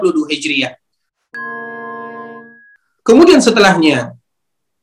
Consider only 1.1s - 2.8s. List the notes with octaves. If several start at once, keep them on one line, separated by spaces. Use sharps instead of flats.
B2 D3 A#3 C6 G#6